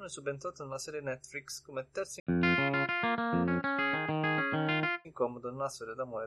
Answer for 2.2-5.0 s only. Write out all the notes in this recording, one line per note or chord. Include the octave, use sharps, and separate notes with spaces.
F2
F4
C#3
F4
F4
A#3
A#3
F2
C#4
C#4
G#4
D#3
D#3
G#4
C#4
D#3
F4
F4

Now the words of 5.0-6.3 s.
incomodo nella storia d'amore